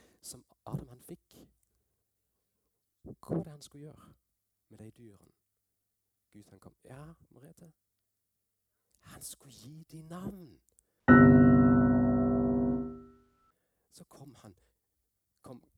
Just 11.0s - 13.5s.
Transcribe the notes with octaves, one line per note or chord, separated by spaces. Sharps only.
G1 C2 E6 F#6 A#6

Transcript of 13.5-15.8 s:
Så kom han, kom